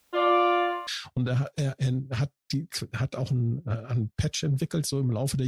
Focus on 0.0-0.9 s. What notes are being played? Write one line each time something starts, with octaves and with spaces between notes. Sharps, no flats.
F4 D5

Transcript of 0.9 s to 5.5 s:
Und er, er, er hat die, hat auch ein, äh, ein Patch entwickelt, so im Laufe der